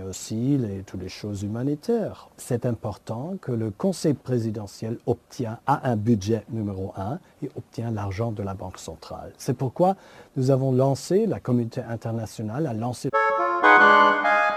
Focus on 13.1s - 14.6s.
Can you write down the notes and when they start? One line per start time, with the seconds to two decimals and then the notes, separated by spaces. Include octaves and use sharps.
13.14 A4 C#5
13.39 F4
13.63 D#4 G#4 B4 F#5 C6 C#6
13.80 G#3 D4 C6 F#6
14.24 D#5 F5 G#5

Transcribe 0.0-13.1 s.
aussi toutes les choses humanitaires. C'est important que le Conseil présidentiel obtient à un budget numéro un et obtient l'argent de la Banque centrale. C'est pourquoi nous avons lancé, la communauté internationale a lancé